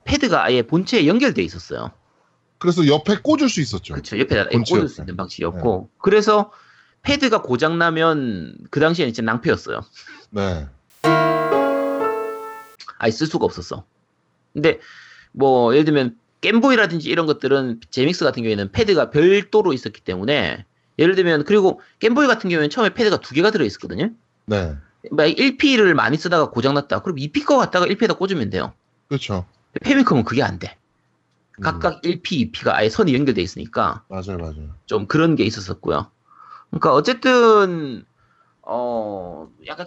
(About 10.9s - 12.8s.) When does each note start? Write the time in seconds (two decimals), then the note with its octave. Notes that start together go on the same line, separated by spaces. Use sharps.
11.04 D#3 A#3 E4
11.52 C#4 G#4
12.00 A4 E6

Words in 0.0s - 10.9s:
패드가 아예 본체에 연결돼 있었어요. 그래서 옆에 꽂을 수 있었죠. 그렇죠. 옆에다 본체 꽂을 옆에. 수 있는 방식이었고 그래서 패드가 고장 나면 그 당시에는 진짜 낭패였어요. 네.